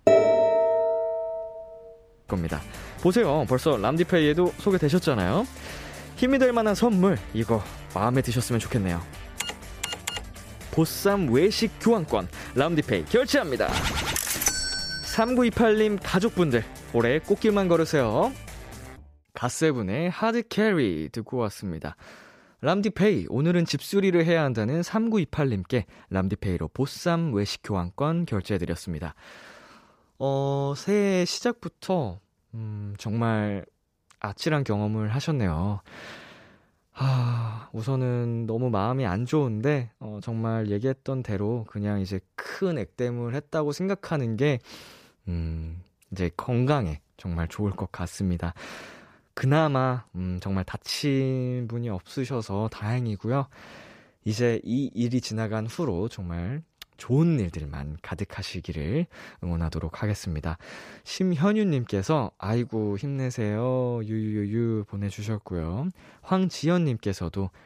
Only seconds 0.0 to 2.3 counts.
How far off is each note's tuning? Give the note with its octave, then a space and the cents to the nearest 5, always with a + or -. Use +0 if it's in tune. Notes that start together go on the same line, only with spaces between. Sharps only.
A#4 -15 E5 -15